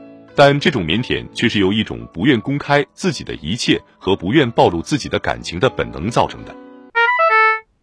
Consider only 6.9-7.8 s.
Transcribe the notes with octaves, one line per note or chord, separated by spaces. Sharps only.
A#4
B5
E5
A4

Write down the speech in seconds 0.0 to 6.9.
但这种腼腆却是由一种不愿公开自己的一切和不愿暴露自己的感情的本能造成的。